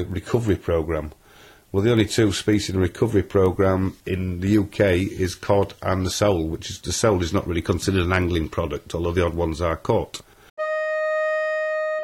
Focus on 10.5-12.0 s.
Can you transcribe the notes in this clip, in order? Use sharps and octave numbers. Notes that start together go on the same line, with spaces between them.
D#5